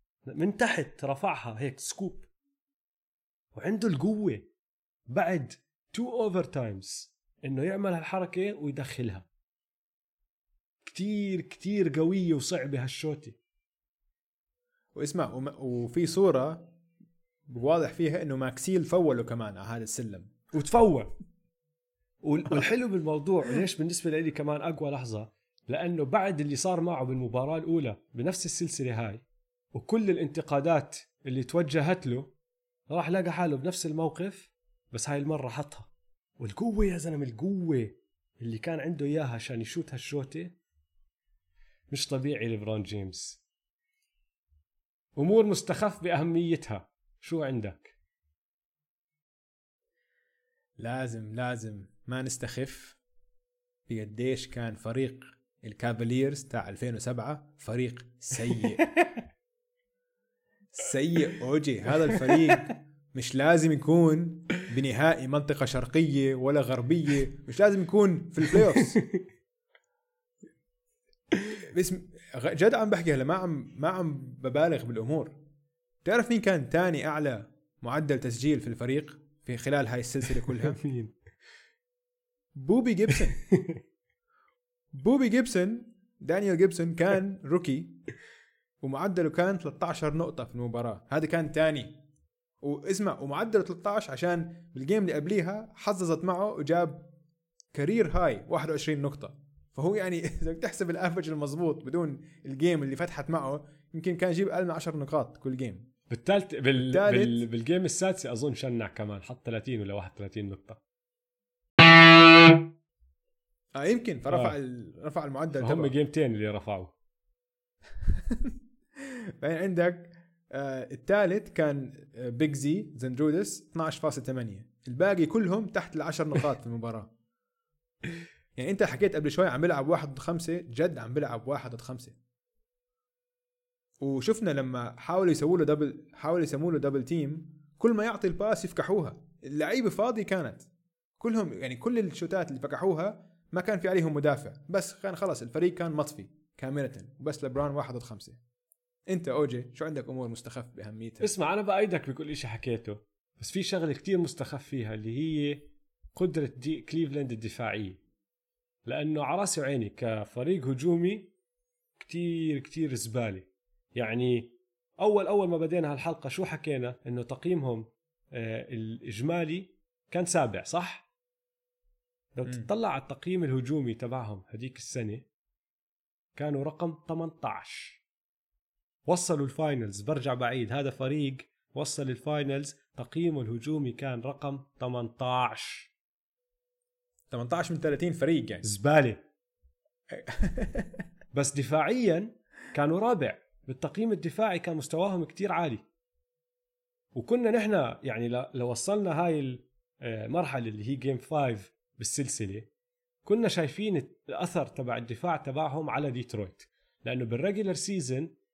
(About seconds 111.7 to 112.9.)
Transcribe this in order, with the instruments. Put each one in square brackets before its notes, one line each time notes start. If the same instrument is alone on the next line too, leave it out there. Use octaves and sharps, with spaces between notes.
[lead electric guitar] E3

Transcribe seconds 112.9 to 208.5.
آه يمكن فرفع آه. ال... رفع المعدل هم game تين اللي رفعوا بعدين عندك آه الثالث كان آه Big Z زيدروناس 12.8 الباقي كلهم تحت العشر نقاط في المباراة. يعني انت حكيت قبل شوي عم بيلعب واحد ضد خمسة جد عم بيلعب واحد ضد خمسة. وشفنا لما حاولوا يسووا له double حاولوا يسموا له دبل تيم كل ما يعطي ال pass يفكحوها. اللعيبة فاضية كانت. كلهم يعني كل ال shot ات اللي فكحوها ما كان في عليهم مدافع. بس كان خلص الفريق كان مطفي كاملة. وبس لبران واحد ضد خمسة. انت اوجي شو عندك أمور مستخف بأهميتها؟ اسمع أنا بأيدك بكل شيء حكيته بس في شغلة كتير مستخف فيها اللي هي قدرة دي كليفلاند الدفاعية. لأنه على راسي وعيني كفريق هجومي كتير كتير زبالة. يعني أول أول ما بدينا هالحلقة شو حكينا؟ إنه تقييمهم آه الإجمالي كان سابع صح؟ لو. تطلع على التقييم الهجومي تبعهم هديك السنة كانوا رقم 18 وصلوا ال finals برجع بعيد. هذا فريق وصل ال finals تقييمه الهجومي كان رقم 18 18 من 30 فريق يعني. زبالة. بس دفاعيا كانوا رابع. بالتقييم الدفاعي كان مستواهم كتير عالي. وكنا نحن يعني لو وصلنا هاي المرحله اللي هي game 5 بالسلسلة. كنا شايفين الأثر تبع الدفاع تبعهم على ديترويت. لأنه بال regular season